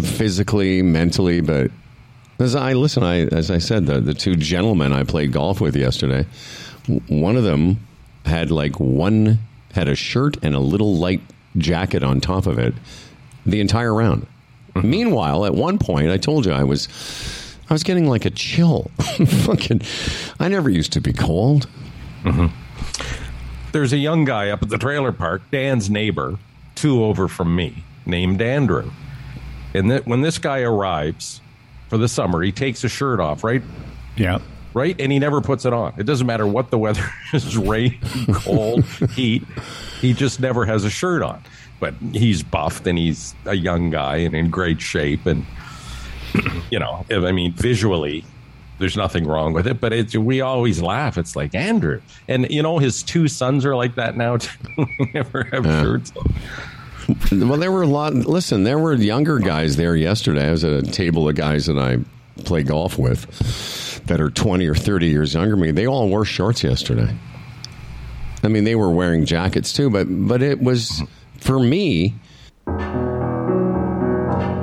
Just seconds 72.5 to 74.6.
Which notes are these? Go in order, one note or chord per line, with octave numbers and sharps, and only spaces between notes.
E1
B2
E2
F#3
E1
B2
F#1